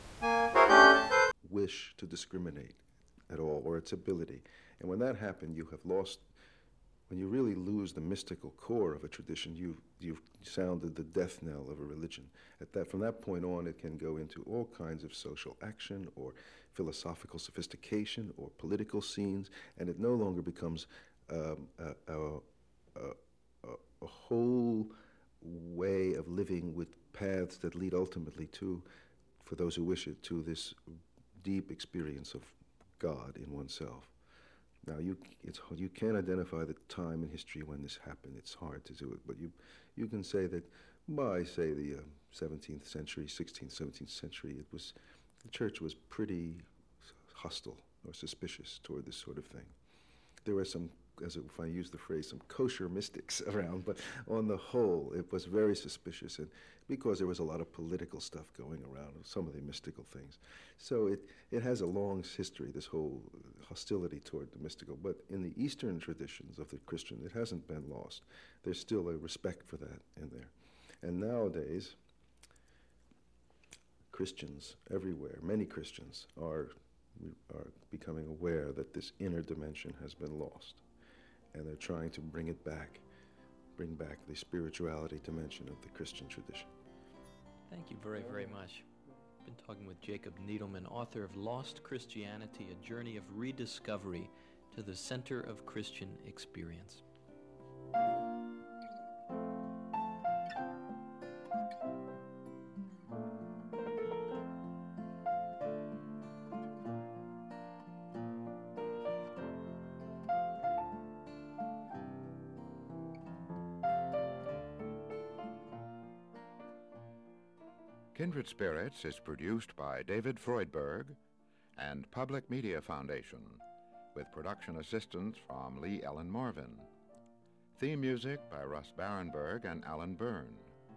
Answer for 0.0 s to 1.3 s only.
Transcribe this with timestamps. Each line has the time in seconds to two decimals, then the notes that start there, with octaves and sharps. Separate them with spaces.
0.22 A#3 G#5
0.54 E4 F#4 G#4 A#4 C5 C#5
0.69 A3 C#4 D4 G4 G6
0.94 A5
1.11 A4 B4 C5 G6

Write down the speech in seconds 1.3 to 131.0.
wish to discriminate at all, or its ability. And when that happened, you have lost when you really lose the mystical core of a tradition, you've, you've sounded the death knell of a religion. At that, from that point on, it can go into all kinds of social action or philosophical sophistication or political scenes, and it no longer becomes um, a, a, a, a, whole way of living with paths that lead ultimately to, for those who wish it, to this deep experience of God in oneself. Now, you, you can't identify the time in history when this happened. It's hard to do it. But you, you can say that by, say, the uh, 17th century, 16th, 17th century, it was, the church was pretty hostile or suspicious toward this sort of thing. There were some as if I use the phrase, some kosher mystics around, but on the whole, it was very suspicious, and because there was a lot of political stuff going around, some of the mystical things. So it, it has a long history, this whole hostility toward the mystical. But in the Eastern traditions of the Christian, it hasn't been lost. There's still a respect for that in there. And nowadays, Christians everywhere, many Christians, are are becoming aware that this inner dimension has been lost and they're trying to bring it back, bring back the spirituality dimension of the Christian tradition. Thank you very, very much. I've been talking with Jacob Needleman, author of Lost Christianity, a journey of rediscovery to the center of Christian experience. Spirits is produced by David Freudberg and Public Media Foundation, with production assistance from Lee Ellen Marvin. Theme music by Russ Barenberg and Alan Byrne.